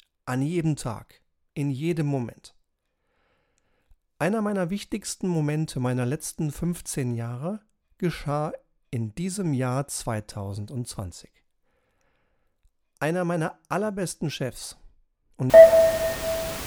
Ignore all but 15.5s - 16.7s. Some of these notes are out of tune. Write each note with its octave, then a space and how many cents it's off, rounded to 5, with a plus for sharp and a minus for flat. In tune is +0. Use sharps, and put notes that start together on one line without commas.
E5 -20